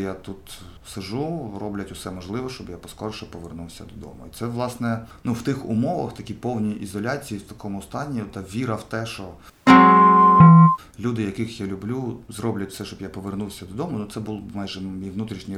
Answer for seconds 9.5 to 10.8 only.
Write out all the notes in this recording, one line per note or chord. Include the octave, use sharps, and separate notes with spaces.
F#3 G#3 C4 C6
E3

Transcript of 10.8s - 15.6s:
люди, яких я люблю, зроблять все, щоб я повернувся додому. Ну це був майже мій внутрішній